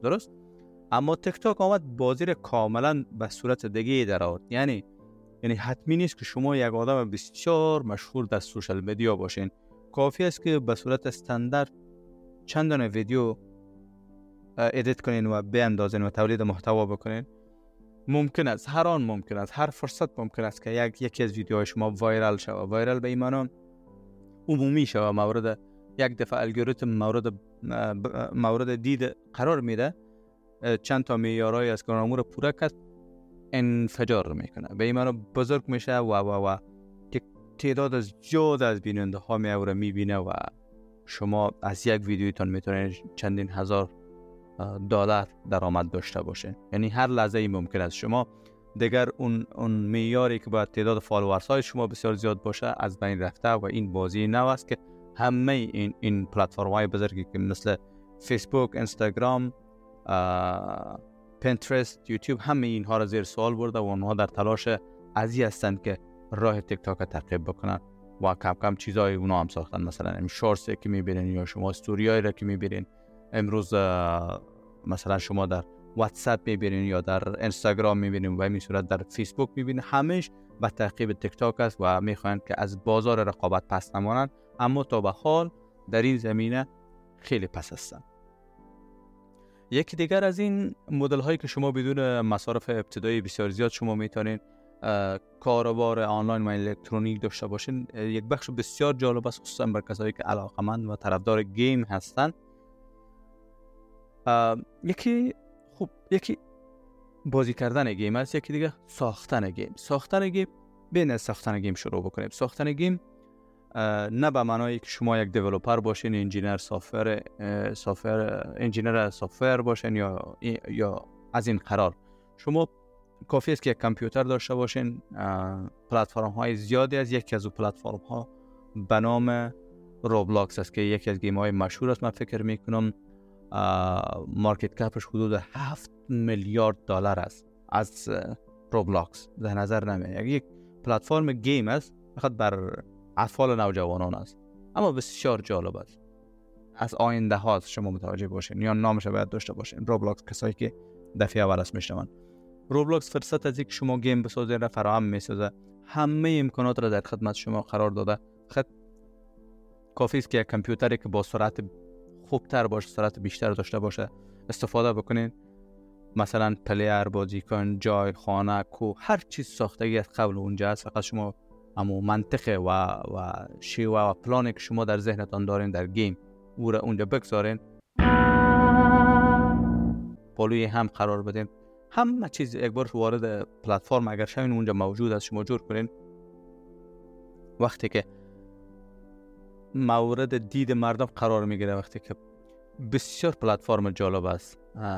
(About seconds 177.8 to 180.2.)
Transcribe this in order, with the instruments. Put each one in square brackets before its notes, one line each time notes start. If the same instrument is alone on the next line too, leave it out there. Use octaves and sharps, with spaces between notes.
[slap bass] A#1 D#2 A2 [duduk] B3